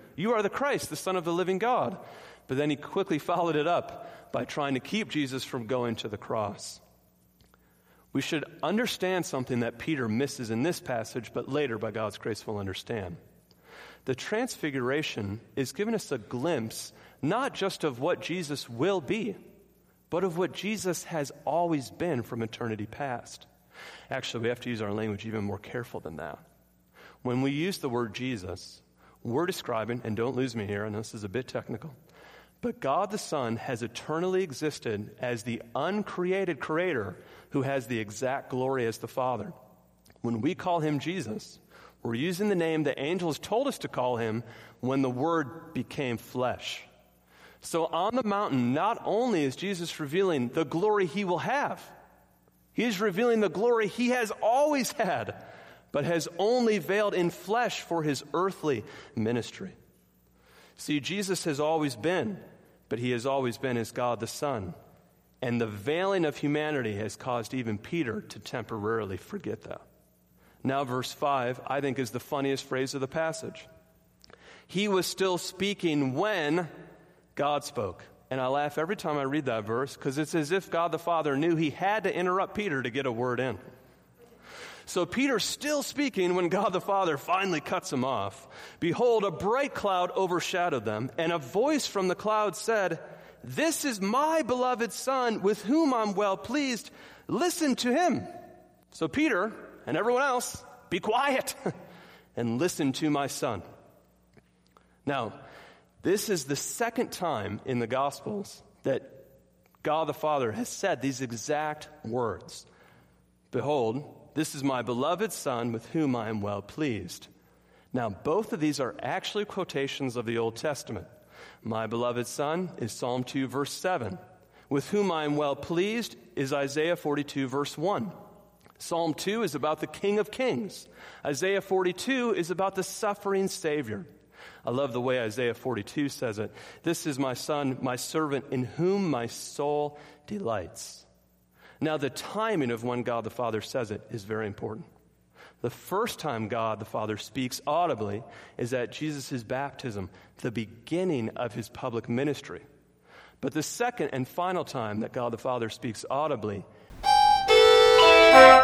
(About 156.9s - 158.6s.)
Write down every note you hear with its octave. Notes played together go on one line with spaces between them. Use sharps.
G5 G#5
G4 A4 B4
E5 B5
C4 F#5 E6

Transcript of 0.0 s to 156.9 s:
You are the Christ, the Son of the living God. But then he quickly followed it up by trying to keep Jesus from going to the cross. We should understand something that Peter misses in this passage, but later, by God's grace, we'll understand. The transfiguration is giving us a glimpse not just of what Jesus will be, but of what Jesus has always been from eternity past. Actually, we have to use our language even more careful than that. When we use the word Jesus, we're describing, and don't lose me here, and this is a bit technical, but God the Son has eternally existed as the uncreated creator who has the exact glory as the Father. When we call him Jesus, we're using the name the angels told us to call him when the Word became flesh. So on the mountain, not only is Jesus revealing the glory he will have, he is revealing the glory he has always had, but has only veiled in flesh for his earthly ministry. See, Jesus has always been, but he has always been as God the Son. And the veiling of humanity has caused even Peter to temporarily forget that. Now, verse 5, I think, is the funniest phrase of the passage. He was still speaking when God spoke. And I laugh every time I read that verse because it's as if God the Father knew he had to interrupt Peter to get a word in. So Peter's still speaking when God the Father finally cuts him off. Behold, a bright cloud overshadowed them, and a voice from the cloud said, This is my beloved Son, with whom I'm well pleased. Listen to him. So Peter and everyone else, be quiet and listen to my son. Now, this is the second time in the Gospels that God the Father has said these exact words. Behold, this is my beloved Son with whom I am well pleased. Now, both of these are actually quotations of the Old Testament. My beloved Son is Psalm 2, verse 7. With whom I am well pleased is Isaiah 42, verse 1. Psalm 2 is about the King of Kings. Isaiah 42 is about the suffering Savior. I love the way Isaiah 42 says it. This is my Son, my servant, in whom my soul delights. Now, the timing of when God the Father says it is very important. The first time God the Father speaks audibly is at Jesus' baptism, the beginning of his public ministry. But the second and final time that God the Father speaks audibly